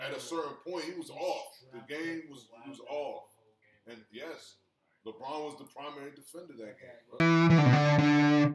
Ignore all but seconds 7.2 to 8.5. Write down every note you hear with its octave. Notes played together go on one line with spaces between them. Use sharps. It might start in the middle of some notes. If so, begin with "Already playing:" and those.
Already playing: E3
E3
D3
B2
D3
D3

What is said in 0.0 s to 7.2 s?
At a certain point, he was He off. The game was he was off. game. And yes, LeBron was the primary defender I that got, game, yeah, bro.